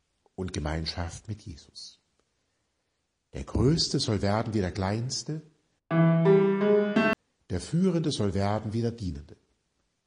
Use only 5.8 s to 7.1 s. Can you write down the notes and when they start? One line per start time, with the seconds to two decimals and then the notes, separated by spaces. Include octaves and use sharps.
5.91 E3
6.25 G3
6.61 G#3
6.96 A3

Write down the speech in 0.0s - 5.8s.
und Gemeinschaft mit Jesus. Der Größte soll werden wie der Kleinste,